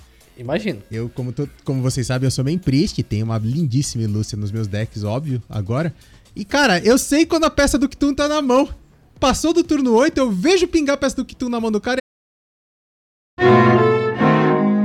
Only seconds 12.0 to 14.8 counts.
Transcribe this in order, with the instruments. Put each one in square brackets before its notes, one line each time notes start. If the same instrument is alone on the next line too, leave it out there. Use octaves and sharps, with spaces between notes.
[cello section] G#2 B2 A3 B3 F4 F#4
A4
D#3 A3 C4 F#4
G#3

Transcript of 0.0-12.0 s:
Imagino. Eu, como, to- como vocês sabem, eu sou bem triste, tenho uma lindíssima Ilúcia nos meus decks, óbvio, agora. E, cara, eu sei quando a peça do Kitun tá na mão. Passou do turno 8, eu vejo pingar a peça do Kitun na mão do cara,